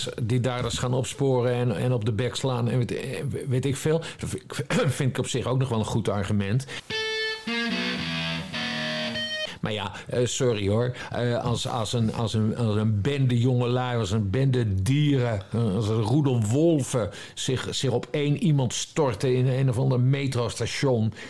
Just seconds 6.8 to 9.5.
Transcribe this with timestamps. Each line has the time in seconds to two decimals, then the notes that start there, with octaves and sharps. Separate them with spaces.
6.91 A4
7.48 A#3
7.71 F#3 B3
7.98 E2 E3
8.53 A#2 D#5
9.15 D#5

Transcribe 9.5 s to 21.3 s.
Maar ja, uh, sorry hoor. Als, als, een, als, een, als een bende jongelui, als een bende dieren, als een roedel wolven zich zich op één iemand storten in een of ander metrostation.